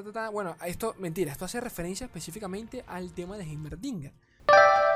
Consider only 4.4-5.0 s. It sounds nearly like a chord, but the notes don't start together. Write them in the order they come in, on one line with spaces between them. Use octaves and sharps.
D5 G5 E5